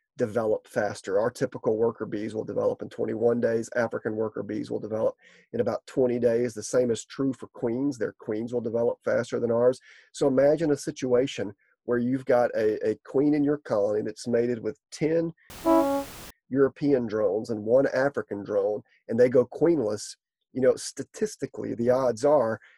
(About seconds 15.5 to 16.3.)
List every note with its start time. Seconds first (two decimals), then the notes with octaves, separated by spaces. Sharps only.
15.66 C#4 E4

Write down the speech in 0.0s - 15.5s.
develop faster. Our typical worker bees will develop in 21 days. African worker bees will develop in about 20 days. The same is true for queens. Their queens will develop faster than ours. So imagine a situation where you've got a, a queen in your colony that's mated with 10